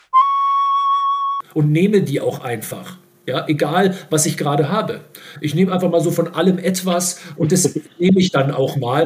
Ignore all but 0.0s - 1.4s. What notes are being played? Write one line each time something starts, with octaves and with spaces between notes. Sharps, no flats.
C6
C#6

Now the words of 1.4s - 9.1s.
und nehme die auch einfach. Ja, egal, was ich gerade habe. Ich nehme einfach mal so von allem etwas und das nehme ich dann auch mal,